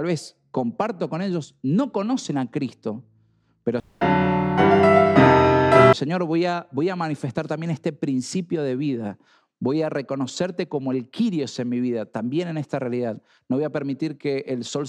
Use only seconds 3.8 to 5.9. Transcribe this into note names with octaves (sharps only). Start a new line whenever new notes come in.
F2 D3 F#3 F5
G2 E3 G3 F#5
F5
E5
F5
F2 C3 D#3 D#5
B2 G3 E5